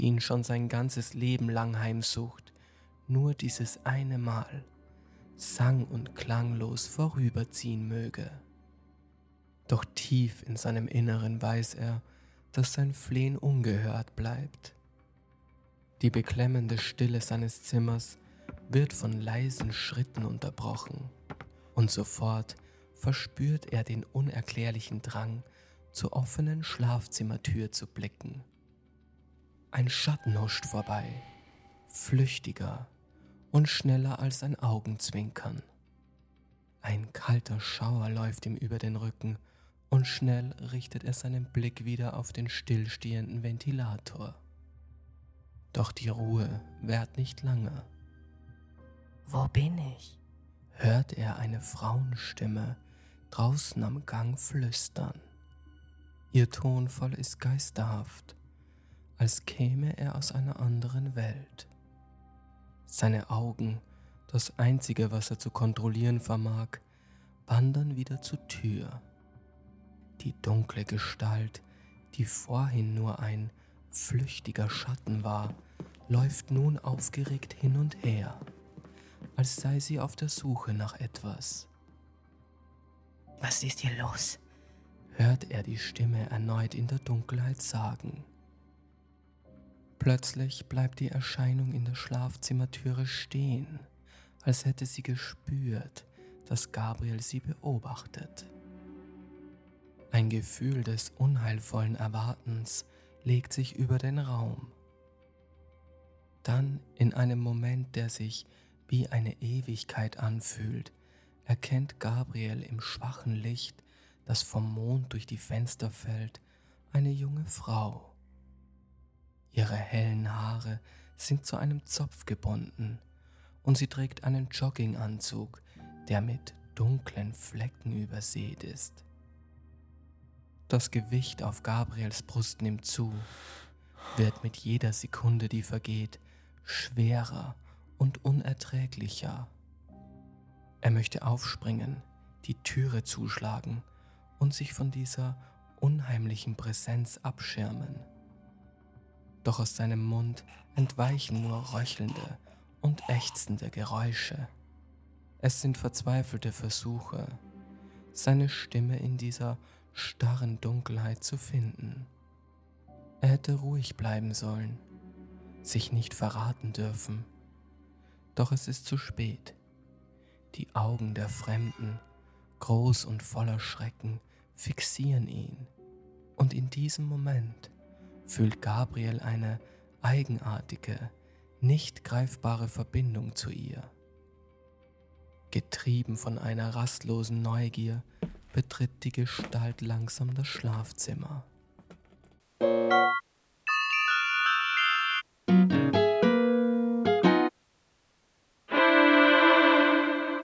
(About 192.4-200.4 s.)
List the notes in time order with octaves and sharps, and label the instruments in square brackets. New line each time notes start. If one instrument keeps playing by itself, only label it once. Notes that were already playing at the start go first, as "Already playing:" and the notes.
[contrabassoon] A#2 [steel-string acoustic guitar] C5 C#5
[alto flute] F#5 [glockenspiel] C#6 F6 B6
[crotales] C#6 D#6 A6 E7
D7 E7 F7
F6 F#6
E6 G6
C7 F7 G7
[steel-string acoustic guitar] F#3 B3 F4
A#2 C#3 D#4
G#4 E5 G#5
A#3 B4
G#4 F5
B3 D#4 F4 D#5 F#5 G#5
[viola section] D4 E4 C5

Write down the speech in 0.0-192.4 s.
ihn schon sein ganzes Leben lang heimsucht, nur dieses eine Mal sang- und klanglos vorüberziehen möge. Doch tief in seinem Inneren weiß er, dass sein Flehen ungehört bleibt. Die beklemmende Stille seines Zimmers wird von leisen Schritten unterbrochen und sofort verspürt er den unerklärlichen Drang, zur offenen Schlafzimmertür zu blicken. Ein Schatten huscht vorbei, flüchtiger und schneller als ein Augenzwinkern. Ein kalter Schauer läuft ihm über den Rücken und schnell richtet er seinen Blick wieder auf den stillstehenden Ventilator. Doch die Ruhe währt nicht lange. Wo bin ich? hört er eine Frauenstimme draußen am Gang flüstern. Ihr Tonfall ist geisterhaft, als käme er aus einer anderen Welt. Seine Augen, das einzige, was er zu kontrollieren vermag, wandern wieder zur Tür. Die dunkle Gestalt, die vorhin nur ein flüchtiger Schatten war, läuft nun aufgeregt hin und her, als sei sie auf der Suche nach etwas. Was ist hier los? hört er die Stimme erneut in der Dunkelheit sagen. Plötzlich bleibt die Erscheinung in der Schlafzimmertüre stehen, als hätte sie gespürt, dass Gabriel sie beobachtet. Ein Gefühl des unheilvollen Erwartens legt sich über den Raum. Dann, in einem Moment, der sich wie eine Ewigkeit anfühlt, erkennt Gabriel im schwachen Licht, das vom Mond durch die Fenster fällt, eine junge Frau. Ihre hellen Haare sind zu einem Zopf gebunden und sie trägt einen Jogginganzug, der mit dunklen Flecken übersät ist. Das Gewicht auf Gabriels Brust nimmt zu, wird mit jeder Sekunde, die vergeht, schwerer und unerträglicher. Er möchte aufspringen, die Türe zuschlagen und sich von dieser unheimlichen Präsenz abschirmen. Doch aus seinem Mund entweichen nur röchelnde und ächzende Geräusche. Es sind verzweifelte Versuche, seine Stimme in dieser starren Dunkelheit zu finden. Er hätte ruhig bleiben sollen, sich nicht verraten dürfen. Doch es ist zu spät. Die Augen der Fremden, groß und voller Schrecken, fixieren ihn. Und in diesem Moment fühlt Gabriel eine eigenartige, nicht greifbare Verbindung zu ihr. Getrieben von einer rastlosen Neugier betritt die Gestalt langsam das Schlafzimmer.